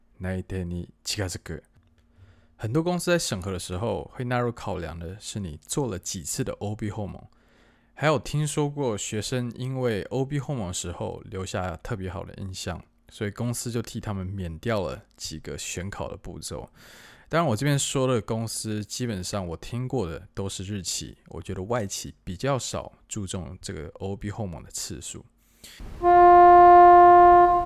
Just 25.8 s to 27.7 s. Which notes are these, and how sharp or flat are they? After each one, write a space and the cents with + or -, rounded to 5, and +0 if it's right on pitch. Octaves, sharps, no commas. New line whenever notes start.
F4 +15